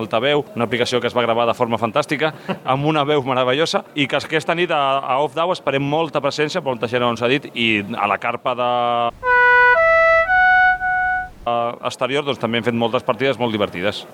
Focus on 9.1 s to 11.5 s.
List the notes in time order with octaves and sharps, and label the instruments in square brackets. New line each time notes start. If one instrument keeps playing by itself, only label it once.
[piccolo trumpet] B4
E5
F#5
F#5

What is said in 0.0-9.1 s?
altaveu, una aplicació que es va gravar de forma fantàstica, amb una veu meravellosa, i que aquesta nit a, a Off-Dau esperem molta presència, molta gent on s'ha dit, i a la carpa de